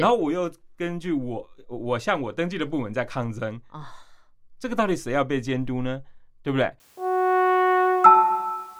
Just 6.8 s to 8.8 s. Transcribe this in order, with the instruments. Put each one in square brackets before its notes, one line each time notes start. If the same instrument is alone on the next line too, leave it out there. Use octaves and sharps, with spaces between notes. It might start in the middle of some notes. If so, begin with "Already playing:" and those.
[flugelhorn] F#4
[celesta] A5 E6